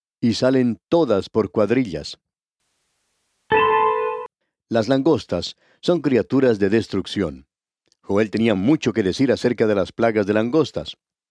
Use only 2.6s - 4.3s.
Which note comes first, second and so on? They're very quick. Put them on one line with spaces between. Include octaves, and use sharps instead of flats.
A4 B4 A5 C6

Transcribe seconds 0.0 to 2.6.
y salen todas por cuadrillas.